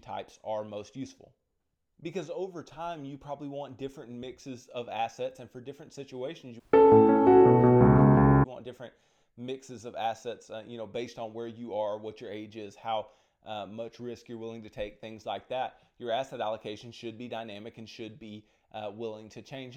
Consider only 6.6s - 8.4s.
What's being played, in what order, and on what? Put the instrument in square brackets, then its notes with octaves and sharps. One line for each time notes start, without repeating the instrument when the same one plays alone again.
[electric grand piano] C#4 [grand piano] A4
[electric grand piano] A2
C#4
[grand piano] F#4 [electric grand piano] A4
[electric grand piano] B2
B2
C#2
C#2
C#2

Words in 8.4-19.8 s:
want different mixes of assets. Uh, you know, based on where you are, what your age is, how uh, much risk you're willing to take, things like that. Your asset allocation should be dynamic and should be uh, willing to change.